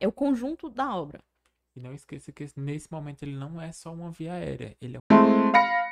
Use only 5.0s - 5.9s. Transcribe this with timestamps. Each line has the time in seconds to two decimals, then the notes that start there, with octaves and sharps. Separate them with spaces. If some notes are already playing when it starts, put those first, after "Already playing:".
5.10 G#3 A3 C4 E4
5.54 F5 B5 A#6 C#7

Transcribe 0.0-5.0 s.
É o conjunto da obra. E não esqueça que nesse momento ele não é só uma via aérea, ele é